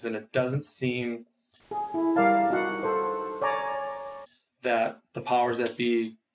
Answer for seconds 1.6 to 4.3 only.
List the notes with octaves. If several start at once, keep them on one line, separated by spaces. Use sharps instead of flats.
G#4
E4
G3 A#4 D5 F5 A5
D#4 F#4 F#5
A4 C5
C#5 D5 G#5 A#5